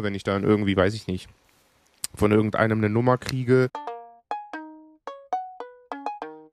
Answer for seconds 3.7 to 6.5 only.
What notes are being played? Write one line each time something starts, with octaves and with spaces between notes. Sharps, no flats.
D4
A#3
G#5
D#4
C#5
F#5
B4
C#4
G#5
D#3